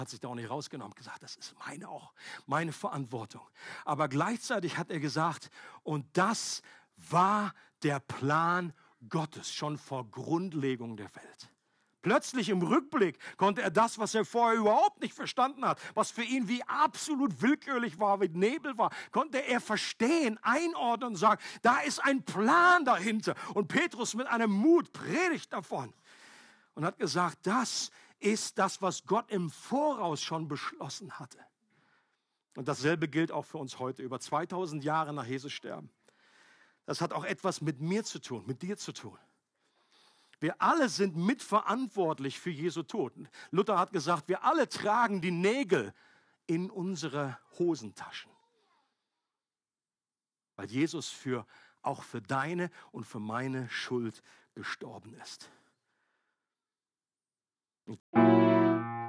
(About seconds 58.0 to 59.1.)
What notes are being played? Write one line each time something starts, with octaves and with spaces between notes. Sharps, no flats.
A#2 F#3 E4